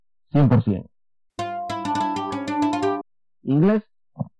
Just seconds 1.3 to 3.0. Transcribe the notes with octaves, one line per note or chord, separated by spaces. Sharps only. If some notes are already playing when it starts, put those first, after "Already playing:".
F4
E4
D4
D4
E4
G4
C#4
D4
E4
F4
G4